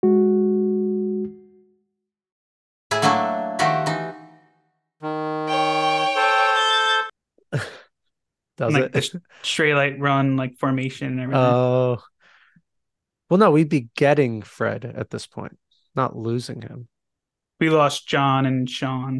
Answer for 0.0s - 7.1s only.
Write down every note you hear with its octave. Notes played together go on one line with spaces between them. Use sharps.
G#3 F#4
A2 E4 G#4
F#3 A3 A#3 D4 E4
D#3 F3 A3 F#4 G4
E3 D#4
D#3
C#5 G5
A4 C5
G6 A6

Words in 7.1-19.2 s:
Does like it? the Straylight Run, like formation and everything. Oh. well, no, we'd be getting Fred at this point, not losing him. we lost John and Sean.